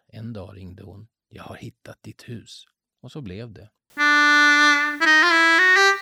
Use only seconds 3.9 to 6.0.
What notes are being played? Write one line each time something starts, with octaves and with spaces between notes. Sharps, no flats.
D4
E4
D#4
F4
E4
F#4
G4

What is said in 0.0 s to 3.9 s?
En dag ringde hon. Jag har hittat ditt hus. Och så blev det.